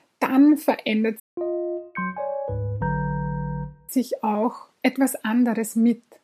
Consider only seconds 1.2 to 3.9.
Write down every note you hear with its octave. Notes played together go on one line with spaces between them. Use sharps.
F4 D#5
F#3 C6 G6 C#7
C#5 D5 G#5
D2 G#2 B4
A1 D3 F#3 B4 A#5 G6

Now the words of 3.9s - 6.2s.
sich auch etwas anderes mit.